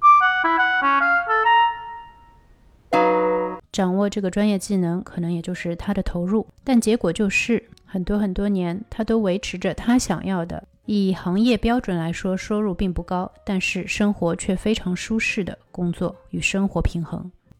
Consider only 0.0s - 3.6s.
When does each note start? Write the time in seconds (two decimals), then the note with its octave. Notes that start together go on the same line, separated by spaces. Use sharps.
0.03 D6
0.22 F#5
0.44 E4
0.58 F#5
0.83 C#4
1.01 F5
1.29 A4
1.45 A#5
2.93 F#3 D#4 B4 F5